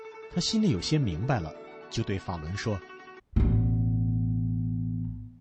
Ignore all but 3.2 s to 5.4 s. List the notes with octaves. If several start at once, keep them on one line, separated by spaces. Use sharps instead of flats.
A1 B2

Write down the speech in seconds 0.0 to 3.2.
他心里有些明白了，就对法轮说